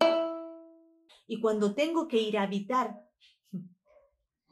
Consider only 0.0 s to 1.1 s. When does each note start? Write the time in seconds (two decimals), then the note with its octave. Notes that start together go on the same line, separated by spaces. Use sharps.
0.01 E4